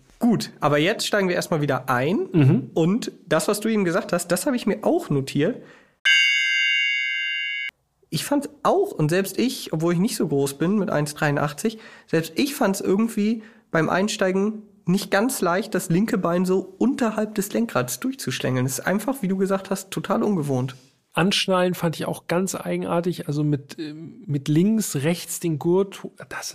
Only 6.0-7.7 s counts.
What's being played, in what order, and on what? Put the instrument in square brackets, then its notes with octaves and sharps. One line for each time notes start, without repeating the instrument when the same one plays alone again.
[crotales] G6 G#6 C7 C#7 F7 F#7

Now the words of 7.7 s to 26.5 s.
Ich fand auch, und selbst ich, obwohl ich nicht so groß bin mit 1,83, selbst ich fand es irgendwie beim Einsteigen nicht ganz leicht, das linke Bein so unterhalb des Lenkrads durchzuschlängeln. Das ist einfach, wie du gesagt hast, total ungewohnt. Anschnallen fand ich auch ganz eigenartig, also mit, ähm, mit links, rechts den Gurt, das